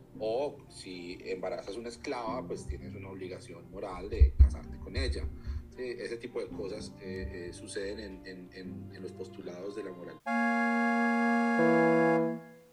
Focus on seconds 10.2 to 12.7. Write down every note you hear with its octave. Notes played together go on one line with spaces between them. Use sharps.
A#3 C#5 F5 G#5
E3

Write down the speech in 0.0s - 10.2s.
O si embarazas a una esclava, pues tienes una obligación moral de casarte con ella. Ese tipo de cosas eh, eh, suceden en, en, en, los postulados de la moral